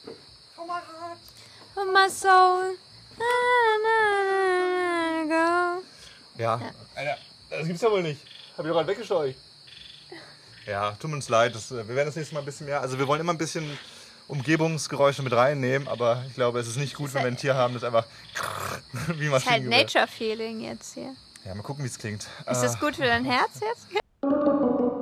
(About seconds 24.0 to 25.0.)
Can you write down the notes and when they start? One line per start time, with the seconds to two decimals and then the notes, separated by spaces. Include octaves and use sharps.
24.23 C#4
24.30 D4
24.41 D4
24.46 C#4
24.63 B3
24.79 B3